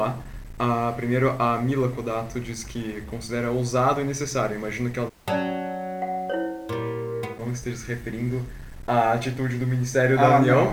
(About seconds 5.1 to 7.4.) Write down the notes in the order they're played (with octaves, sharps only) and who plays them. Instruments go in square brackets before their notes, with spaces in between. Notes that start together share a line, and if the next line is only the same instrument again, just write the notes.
[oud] F#3 [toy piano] C#4 D5 A5
[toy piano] F#5
E4 C5 C#5
[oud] A#2 G3
B3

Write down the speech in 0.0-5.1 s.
lá. A, primeiro, a Mila Kodato diz que considera ousado e necessário. Imagino que ela